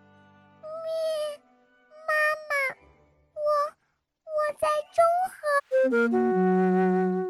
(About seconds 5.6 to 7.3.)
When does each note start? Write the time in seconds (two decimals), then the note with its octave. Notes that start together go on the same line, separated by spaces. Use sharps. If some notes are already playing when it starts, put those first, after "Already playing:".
5.72 C5
5.84 C4
5.91 A#3 A#4
6.12 F#4
6.33 F#3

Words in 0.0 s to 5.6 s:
：“咪，妈妈，我我在中河